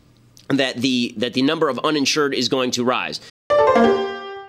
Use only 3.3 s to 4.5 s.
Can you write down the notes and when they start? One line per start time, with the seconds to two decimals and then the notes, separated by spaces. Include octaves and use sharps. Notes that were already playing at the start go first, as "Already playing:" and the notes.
3.50 D5
3.59 A4
3.67 C5
3.75 A#3
3.84 G4